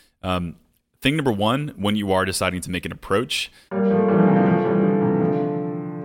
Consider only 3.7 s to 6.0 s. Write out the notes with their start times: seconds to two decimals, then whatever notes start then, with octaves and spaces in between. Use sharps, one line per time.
3.71 G3 A#3
3.91 F3 A3
4.08 E3 G3
4.18 D3 F3
4.27 C3 E3
4.36 D3 F3
4.46 F3 A3
4.65 E3 G3
4.82 D3 F3
5.01 C3 E3
5.20 D3 F3